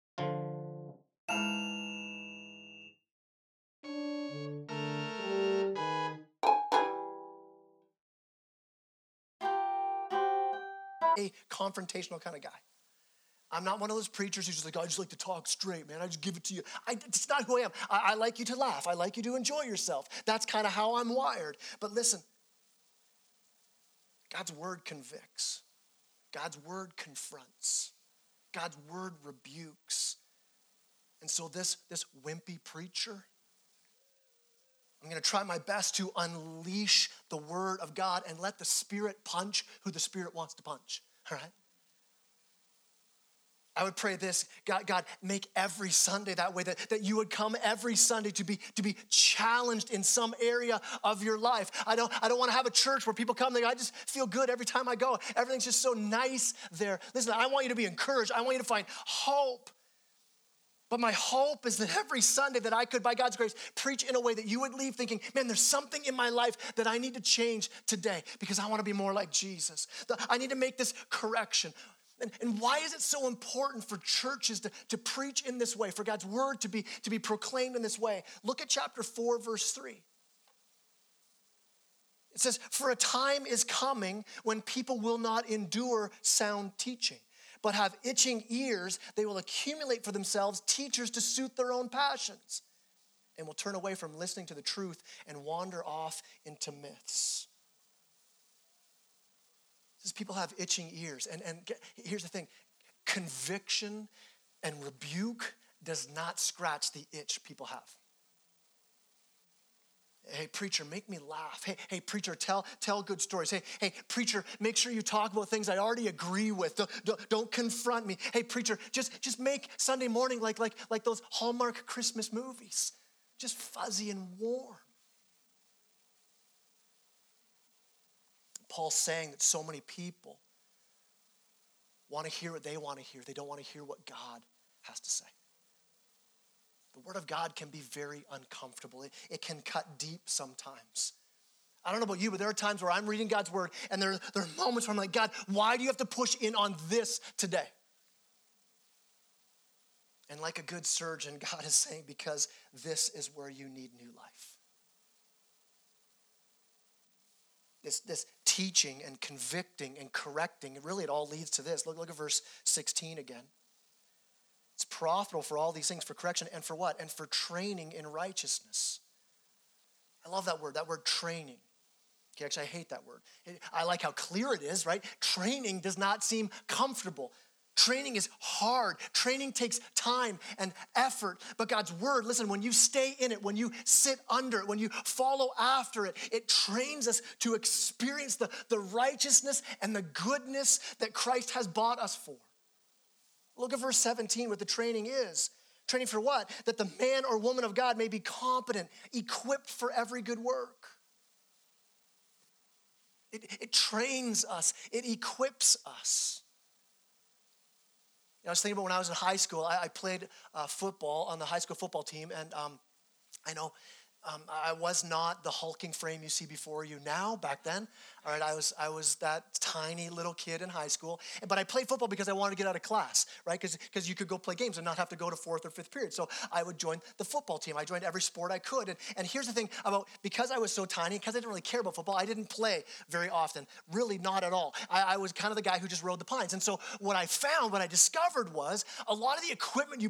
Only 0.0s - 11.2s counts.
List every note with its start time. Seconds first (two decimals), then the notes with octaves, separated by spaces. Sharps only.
0.18 D3 F3 F4
1.29 G#2 E3 F5 A5 F6 E7 F7
3.84 D4 C#5
4.31 D3
4.69 D3 A3 A#4 F6
5.19 G3
5.76 D#3 G#4 B4
6.43 G5 G#5
6.72 E3 G3 G#4
9.41 F4 G4 A#4 G5
10.10 F#4 G4 C5 G5
10.53 G5
11.01 E4 B4 E5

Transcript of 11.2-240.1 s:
a confrontational kind of guy. I'm not one of those preachers who's just like, I just like to talk straight, man. I just give it to you. I, it's not who I am. I, I like you to laugh. I like you to enjoy yourself. That's kind of how I'm wired. But listen, God's word convicts, God's word confronts, God's word rebukes. And so, this, this wimpy preacher, I'm going to try my best to unleash the word of God and let the Spirit punch who the Spirit wants to punch. All right? I would pray this God, God, make every Sunday that way, that, that you would come every Sunday to be, to be challenged in some area of your life. I don't, I don't want to have a church where people come, they I just feel good every time I go. Everything's just so nice there. Listen, I want you to be encouraged. I want you to find hope. But my hope is that every Sunday that I could, by God's grace, preach in a way that you would leave thinking, man, there's something in my life that I need to change today because I want to be more like Jesus. I need to make this correction. And, and why is it so important for churches to, to preach in this way, for God's word to be, to be proclaimed in this way? Look at chapter 4, verse 3. It says, For a time is coming when people will not endure sound teaching, but have itching ears. They will accumulate for themselves teachers to suit their own passions and will turn away from listening to the truth and wander off into myths says people have itching ears. And, and get, here's the thing conviction and rebuke does not scratch the itch people have. Hey, preacher, make me laugh. Hey, hey, preacher, tell, tell good stories. Hey, hey, preacher, make sure you talk about things I already agree with. Don't, don't, don't confront me. Hey, preacher, just, just make Sunday morning like, like, like those Hallmark Christmas movies, just fuzzy and warm. Paul's saying that so many people want to hear what they want to hear. They don't want to hear what God has to say. The Word of God can be very uncomfortable, it, it can cut deep sometimes. I don't know about you, but there are times where I'm reading God's word and there, there are moments where I'm like, God, why do you have to push in on this today? And like a good surgeon, God is saying, because this is where you need new life. This, this teaching and convicting and correcting, really it all leads to this. Look, look at verse 16 again. It's profitable for all these things, for correction and for what? And for training in righteousness. I love that word, that word training. Okay, actually, I hate that word. I like how clear it is, right? Training does not seem comfortable. Training is hard. Training takes time and effort. But God's word, listen, when you stay in it, when you sit under it, when you follow after it, it trains us to experience the, the righteousness and the goodness that Christ has bought us for. Look at verse 17, what the training is. Training for what? That the man or woman of God may be competent, equipped for every good work. It, it trains us, it equips us. You know, I was thinking about when I was in high school, I, I played uh, football on the high school football team, and um, I know um, I was not the hulking frame you see before you now. Back then, all right, I was I was that tiny little kid in high school, but I played football because I wanted to get out of class, right? Because because you could go play games and not have to go to fourth or fifth period. So I would join the football team. I joined every sport I could, and and here's the thing about because I was so tiny, because I didn't really care about football, I didn't play very often, really not at all. I, I was kind of the guy who just rode the pines. And so what I found, what I discovered was a lot of the equipment you